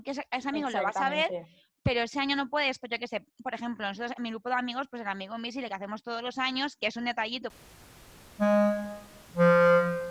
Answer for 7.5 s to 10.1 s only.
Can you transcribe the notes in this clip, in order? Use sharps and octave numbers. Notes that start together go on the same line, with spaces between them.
G#3
F3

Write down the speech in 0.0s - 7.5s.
que ese, amigo lo vas a ver, pero ese año no puedes, pues yo qué sé, por ejemplo, nosotros en mi grupo de amigos, pues el amigo invisible que hacemos todos los años, que es un detallito,